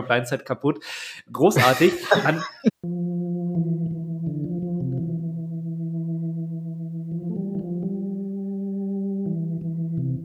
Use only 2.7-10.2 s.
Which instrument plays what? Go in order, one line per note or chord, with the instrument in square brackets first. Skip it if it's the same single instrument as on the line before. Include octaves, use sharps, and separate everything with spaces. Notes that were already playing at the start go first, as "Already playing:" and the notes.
[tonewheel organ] F3
E3
F3
E3
D3
F3
F3
C3
F3
E3
F3
A3
G3
E3
F3
G3
E3
E3
C3